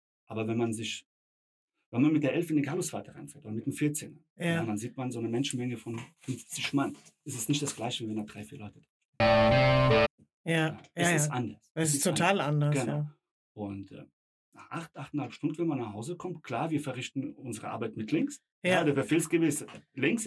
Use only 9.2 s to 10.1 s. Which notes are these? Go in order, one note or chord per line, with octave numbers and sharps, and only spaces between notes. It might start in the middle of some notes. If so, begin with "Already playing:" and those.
Already playing: A2 D5 G5
C3
A2 A4 D5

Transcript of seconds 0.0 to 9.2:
Aber wenn man sich, wenn man mit der 11 in die Gallusfahrt reinfährt oder mit dem 14, Ja. ja. dann sieht man so eine Menschenmenge von 50 Mann. Es ist nicht das gleiche, wie wenn da drei, vier Leute